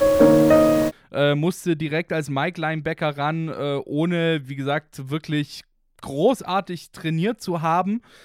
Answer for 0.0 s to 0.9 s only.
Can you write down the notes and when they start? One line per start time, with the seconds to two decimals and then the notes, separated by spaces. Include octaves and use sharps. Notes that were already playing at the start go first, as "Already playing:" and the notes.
Already playing: D#3 C#5
0.19 D#3 A#3 D#4 C#5
0.50 D#5